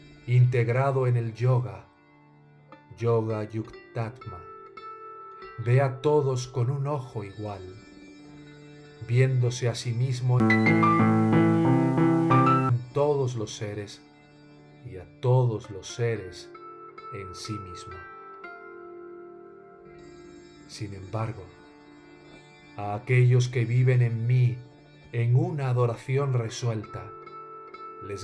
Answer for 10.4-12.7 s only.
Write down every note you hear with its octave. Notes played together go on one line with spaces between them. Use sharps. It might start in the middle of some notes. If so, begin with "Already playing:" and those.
Already playing: A2
B6
E3 C7
D6
A2
E3
C3
E3
C3 D6
E6